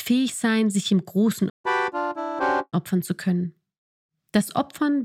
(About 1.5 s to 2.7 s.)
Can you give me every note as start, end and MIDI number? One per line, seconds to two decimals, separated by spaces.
1.66 1.87 66
1.66 1.87 67
1.66 1.87 71
1.66 1.87 79
1.66 1.87 81
1.66 1.87 83
1.93 2.11 62
1.93 2.11 65
2.16 2.39 62
2.16 2.39 64
2.40 2.60 61
2.40 2.60 62
2.40 2.60 66
2.40 2.60 67
2.40 2.60 72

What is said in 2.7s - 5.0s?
opfern zu können. Das Opfern